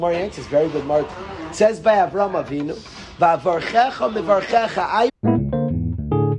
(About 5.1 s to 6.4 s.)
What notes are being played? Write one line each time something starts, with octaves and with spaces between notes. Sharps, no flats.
A2 G#3 A#3 B3 E4
C#2
D3 A#3 C5
E2 G#2
D2
A2 D3 G#4